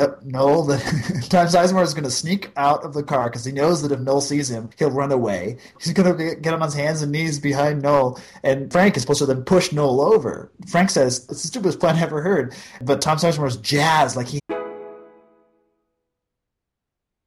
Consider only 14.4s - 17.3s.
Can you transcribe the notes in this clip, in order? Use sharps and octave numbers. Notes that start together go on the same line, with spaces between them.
E4 G#4 B4